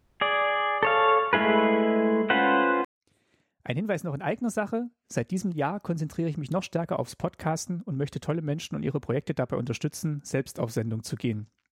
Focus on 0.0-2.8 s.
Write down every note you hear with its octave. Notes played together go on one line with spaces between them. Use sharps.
G#4 D5
A4 C#5 F5
G#3 A3 E4 G#4 B4
C#4 F4 B4 C5 F#5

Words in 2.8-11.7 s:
Ein Hinweis noch in eigener Sache. Seit diesem Jahr konzentriere ich mich noch stärker aufs Podcasten und möchte tolle Menschen und ihre Projekte dabei unterstützen, selbst auf Sendung zu gehen.